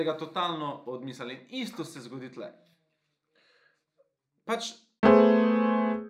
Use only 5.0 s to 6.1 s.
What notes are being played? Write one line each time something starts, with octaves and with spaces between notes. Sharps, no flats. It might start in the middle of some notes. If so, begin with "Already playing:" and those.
A3 B3 G#4 C5